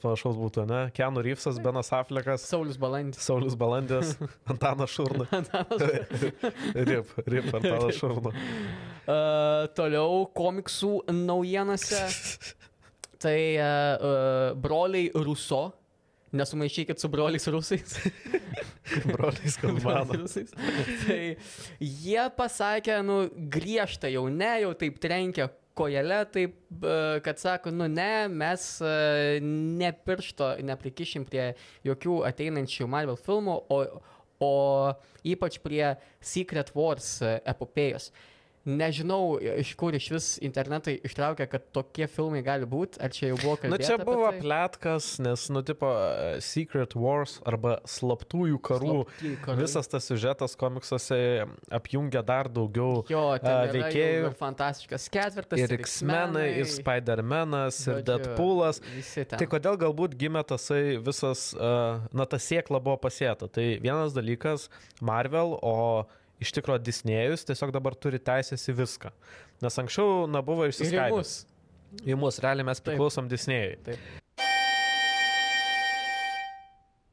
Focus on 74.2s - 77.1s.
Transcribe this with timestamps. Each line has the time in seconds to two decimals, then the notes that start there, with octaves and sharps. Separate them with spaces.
74.38 G5 A#6